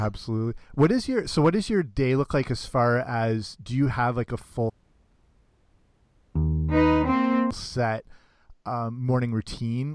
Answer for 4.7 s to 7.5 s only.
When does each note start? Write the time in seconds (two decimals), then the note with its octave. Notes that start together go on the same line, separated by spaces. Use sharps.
6.35 D#2
6.73 D#4 B4
7.07 A#3 C4